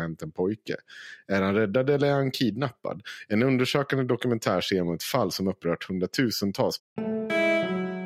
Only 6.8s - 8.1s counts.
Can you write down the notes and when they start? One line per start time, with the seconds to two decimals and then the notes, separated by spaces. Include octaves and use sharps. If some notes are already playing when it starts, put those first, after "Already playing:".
6.98 A3
7.30 G#3 E4
7.63 F#3